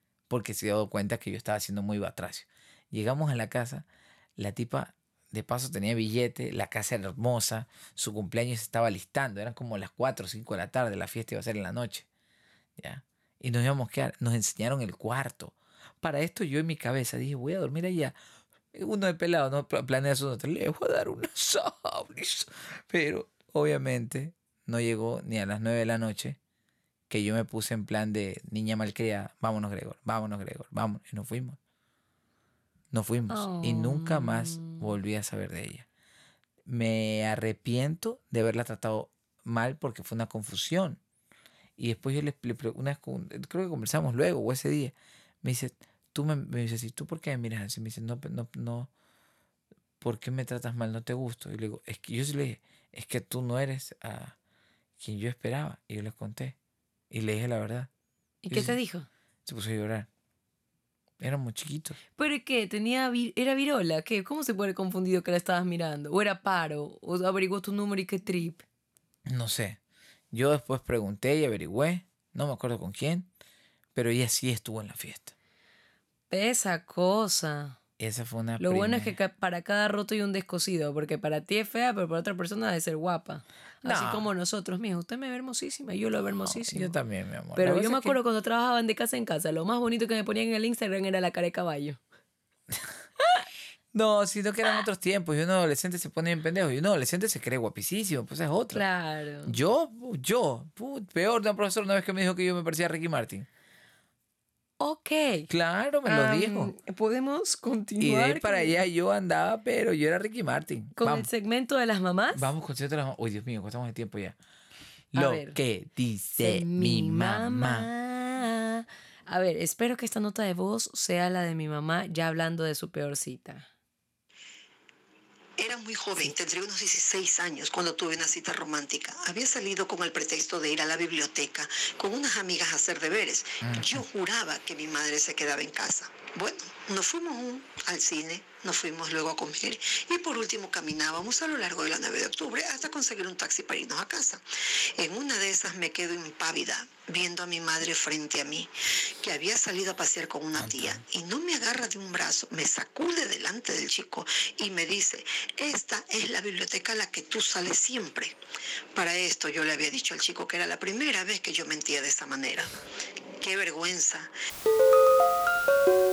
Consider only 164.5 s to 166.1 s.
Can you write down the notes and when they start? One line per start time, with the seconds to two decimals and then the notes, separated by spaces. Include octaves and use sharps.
164.66 A4
164.79 C5
164.93 D#6
165.07 D#6
165.20 F5
165.47 F6
165.68 C#5
165.87 F#4